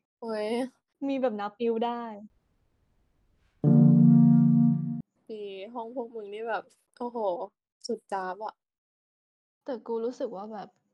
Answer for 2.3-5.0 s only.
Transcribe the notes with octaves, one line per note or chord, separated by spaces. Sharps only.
D3 F3 A#3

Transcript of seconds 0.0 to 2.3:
โอ้ยมีแบบนับนิ้วได้